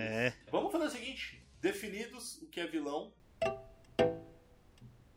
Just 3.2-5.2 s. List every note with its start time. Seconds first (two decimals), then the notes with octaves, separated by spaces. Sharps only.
3.42 G4 E5
3.99 A1 E3 G5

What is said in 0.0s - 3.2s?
É. Vamos fazer o seguinte: definidos o que é vilão.